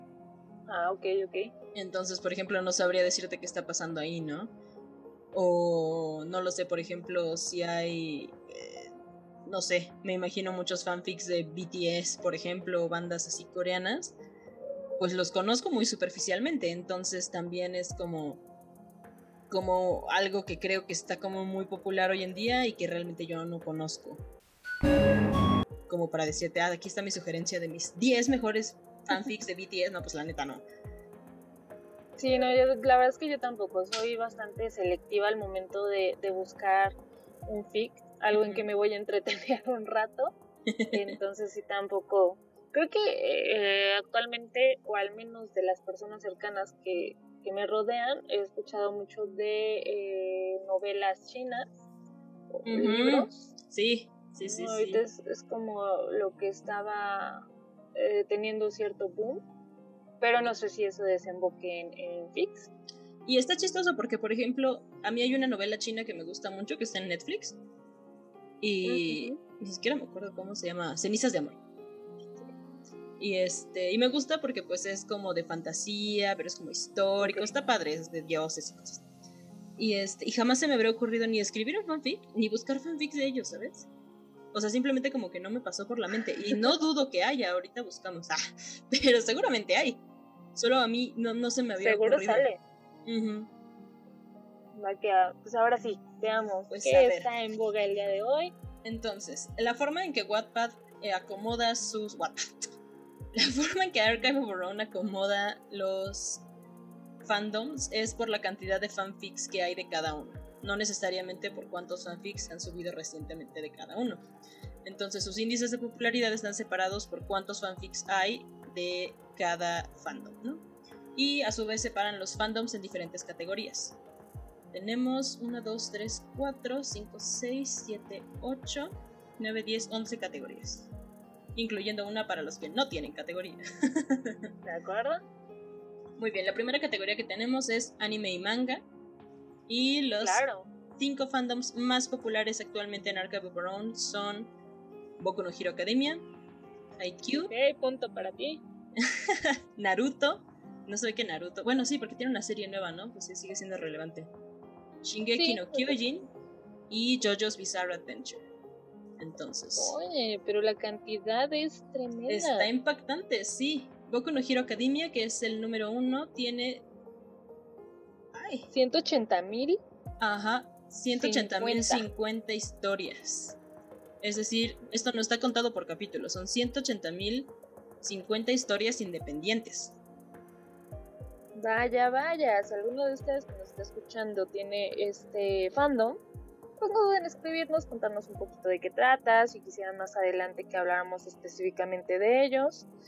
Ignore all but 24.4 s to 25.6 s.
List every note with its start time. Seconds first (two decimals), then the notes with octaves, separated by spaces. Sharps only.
24.65 F#6
24.83 B1 E2 D4 C#5
24.97 D2 G#2
25.33 E2 G2 B2 C#6